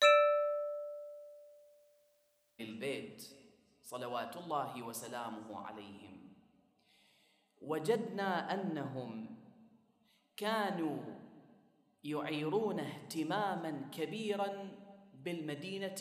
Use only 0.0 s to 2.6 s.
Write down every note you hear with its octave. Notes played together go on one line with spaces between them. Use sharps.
D5 E6 D7 E7